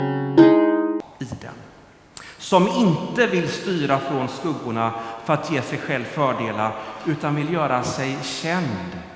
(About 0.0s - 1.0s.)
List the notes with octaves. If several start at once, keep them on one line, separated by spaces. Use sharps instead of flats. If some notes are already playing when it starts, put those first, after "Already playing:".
Already playing: C#3 F#3 C4
G#3 D#4 E4 G#4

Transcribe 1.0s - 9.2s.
i den. Som inte vill styra från skuggorna för att ge sig själv fördelar utan vill göra sig känd